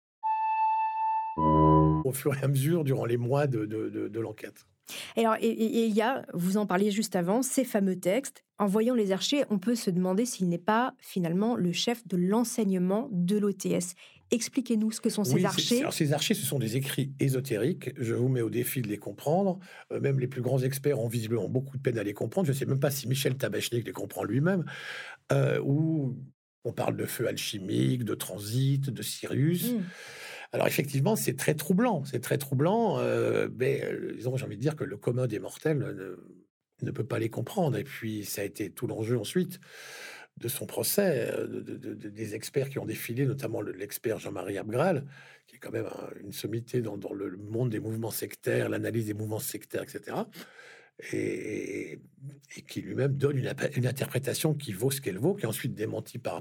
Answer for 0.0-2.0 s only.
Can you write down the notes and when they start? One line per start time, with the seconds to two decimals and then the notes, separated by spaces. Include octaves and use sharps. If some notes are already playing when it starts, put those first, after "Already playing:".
0.23 A5
1.37 D#2 B5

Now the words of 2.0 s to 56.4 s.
au fur et à mesure durant les mois de, de- de- de l'enquête. Et alors, et- il y a, vous en parliez juste avant, ces fameux textes. En voyant les archers, on peut se demander s'il n'est pas finalement le chef de l'enseignement de l'OTS. Expliquez-nous ce que sont ces Oui, archers. alors, ces archers, ce sont des écrits ésotériques. Je vous mets au défi de les comprendre. Euh, même les plus grands experts ont visiblement beaucoup de peine à les comprendre. Je ne sais même pas si Michel Tabachnik les comprend lui-même. Euh, où on parle de feu alchimique, de transit, de Sirius. Mm. Alors effectivement, c'est très troublant. C'est très troublant. euh, mais euh, j'ai envie de dire que le commun des mortels ne, ne peut pas les comprendre. Et puis, ça a été tout l'enjeu ensuite de son procès, euh, de- de- de- des experts qui ont défilé, notamment le- l'expert Jean-Marie Abgral, qui est quand même un- une sommité dans, dans le monde des mouvements sectaires, l'analyse des mouvements sectaires, etc. Et, qui lui-même donne une, interprétation qui vaut ce qu'elle vaut, qui est ensuite démentie par